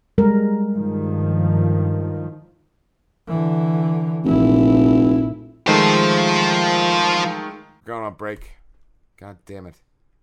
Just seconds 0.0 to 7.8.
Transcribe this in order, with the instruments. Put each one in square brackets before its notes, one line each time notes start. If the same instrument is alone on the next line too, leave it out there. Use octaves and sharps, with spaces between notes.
[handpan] G3 G#3 A#4
[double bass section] G2 D#3 F3
[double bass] D3 E3
[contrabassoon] F1 [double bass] A#1 E4
[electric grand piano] D#3 G#3 A3 [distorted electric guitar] F3 C5